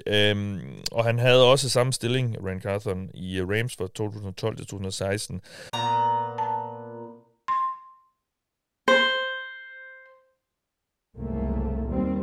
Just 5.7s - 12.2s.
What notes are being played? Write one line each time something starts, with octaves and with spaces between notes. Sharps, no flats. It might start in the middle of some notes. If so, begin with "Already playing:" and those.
A#2 B3 A#5
A5
C6
C5
F#1 C2 G#2 A3 A#3
D#2 G3 C4